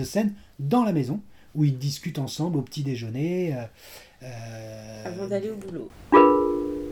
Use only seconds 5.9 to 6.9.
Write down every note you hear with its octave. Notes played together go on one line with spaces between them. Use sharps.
D4 F4 G#4 A#4 B4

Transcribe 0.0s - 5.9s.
scènes dans la maison où ils discutent ensemble au petit déjeuner. Euh, Avant d'aller au boulot.